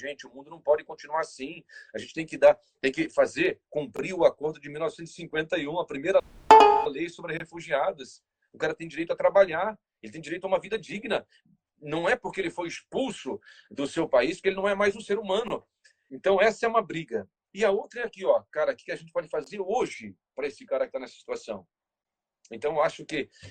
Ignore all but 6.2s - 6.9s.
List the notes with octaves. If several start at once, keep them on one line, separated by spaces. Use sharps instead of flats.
A4
G#4